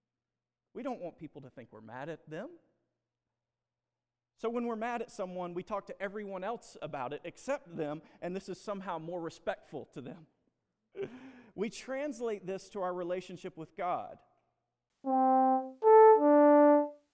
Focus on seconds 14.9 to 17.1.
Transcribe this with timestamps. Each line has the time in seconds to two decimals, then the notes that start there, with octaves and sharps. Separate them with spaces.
15.06 C4
15.84 A4
16.18 D4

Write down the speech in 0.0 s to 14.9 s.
We don't want people to think we're mad at them. So when we're mad at someone, we talk to everyone else about it except them, and this is somehow more respectful to them. we translate this to our relationship with God.